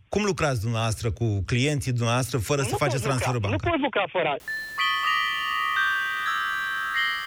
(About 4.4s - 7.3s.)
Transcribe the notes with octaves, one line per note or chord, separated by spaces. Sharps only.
A6
C#6 D#6 B6 D7 F#7 G7
D6 D#6 A#6 F7
D6 F#6 G6
E6 G#6
A#6 C7 F#7 G7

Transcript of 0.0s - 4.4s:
Cum lucrați dumneavoastră cu clienții dumneavostră fără să Nu faceți poți transferul lucra, bancar? Nu poți lucra fără...